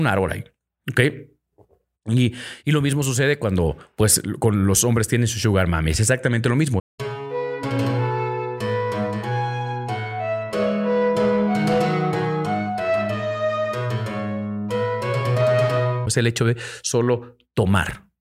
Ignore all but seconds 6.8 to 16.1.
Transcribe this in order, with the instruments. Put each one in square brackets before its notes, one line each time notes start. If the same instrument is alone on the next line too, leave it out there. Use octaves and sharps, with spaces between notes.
[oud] C#3
[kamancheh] B4
[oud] C#3 [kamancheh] C#4
[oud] B2
A2
B2
[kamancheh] A4
[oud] A2 [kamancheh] B4
[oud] G#2
A2
[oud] B2 [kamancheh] G#5
[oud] A2 [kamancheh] F#5
[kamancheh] E5
[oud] E3 G#3 [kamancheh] C#5
[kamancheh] B4
[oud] E3 G#3 [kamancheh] B4
[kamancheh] F#5
[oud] D#3
E3
[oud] D#3 F#3 [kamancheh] F#5
[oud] D#3 F#3 [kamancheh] G#5
[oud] G#2 [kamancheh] F#5
[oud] F#2 [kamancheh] E5
[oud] G#2
[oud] A2 [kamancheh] D#5
[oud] B2
A2
[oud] G#2 [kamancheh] C#5
[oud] A2 [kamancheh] B4
[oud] B2 [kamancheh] C#5
[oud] C#3
B2
[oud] C#3 [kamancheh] D#5
[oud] B2
C#3
B2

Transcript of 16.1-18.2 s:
Es el hecho de solo tomar.